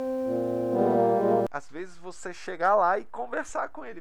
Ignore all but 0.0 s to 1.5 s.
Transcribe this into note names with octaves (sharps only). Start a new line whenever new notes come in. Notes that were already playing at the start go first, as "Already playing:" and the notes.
Already playing: C4
A#2
G3 B3
G#3
A3
A#3
A#2 G#3
A#3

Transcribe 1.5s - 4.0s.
às vezes você chegar lá e conversar com ele,